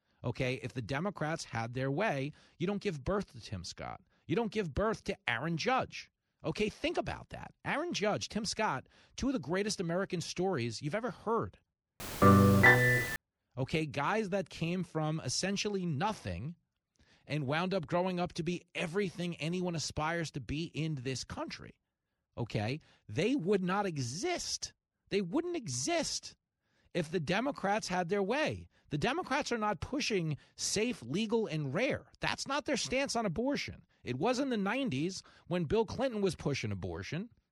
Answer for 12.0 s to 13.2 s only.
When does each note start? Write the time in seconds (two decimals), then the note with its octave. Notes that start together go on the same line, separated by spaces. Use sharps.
12.22 G2 B2 D5
12.63 B2 A6 B6